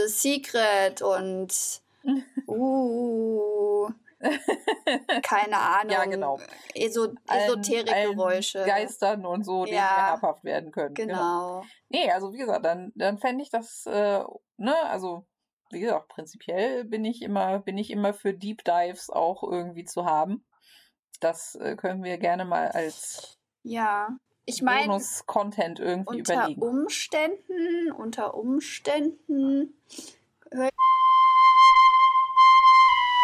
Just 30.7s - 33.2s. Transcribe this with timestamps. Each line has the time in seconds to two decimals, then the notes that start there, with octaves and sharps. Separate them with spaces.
30.79 C6
32.36 C6
32.63 C6
32.89 B5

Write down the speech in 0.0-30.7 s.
The Secret und uh, keine Ahnung. Ja, genau. Eso Esoterik-Geräusche. Geistern und so, denen Ja. wir habhaft werden können. Genau. Nee, also wie gesagt, dann, dann fände ich das, äh, ne, also wie gesagt, prinzipiell bin ich immer, bin ich immer für Deep Dives auch irgendwie zu haben. Das äh, können wir gerne mal als Ja. Ich meine, Bonus-Content irgendwie unter überlegen. Umständen, unter Umständen höre